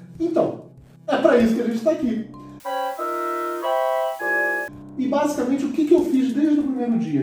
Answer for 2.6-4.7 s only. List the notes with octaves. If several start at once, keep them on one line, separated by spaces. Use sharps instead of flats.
C#4 C5 C#5 G5 B5
D#4 F4 A#4 E5
C5 E5 G5 B5 C#6
C2 F4 D5 G#5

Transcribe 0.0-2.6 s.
Então, é pra isso que a gente tá aqui.